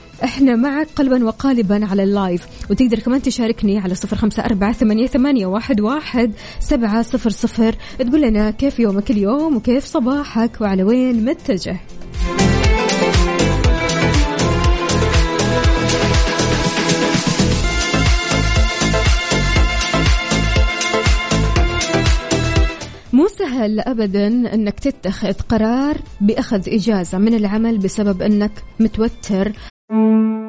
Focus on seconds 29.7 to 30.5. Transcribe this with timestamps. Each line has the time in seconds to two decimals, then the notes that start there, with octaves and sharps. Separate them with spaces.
29.90 A3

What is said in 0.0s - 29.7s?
إحنا معك قلبا وقالبا على ال live. وتقدر كمان تشاركني على صفر خمسة أربعة ثمانية, ثمانية واحد, واحد سبعة صفر صفر. تقول لنا كيف يومك اليوم وكيف صباحك وعلى وين متجه. سهل ابدا أنك تتخذ قرار بأخذ إجازة من العمل بسبب أنك متوتر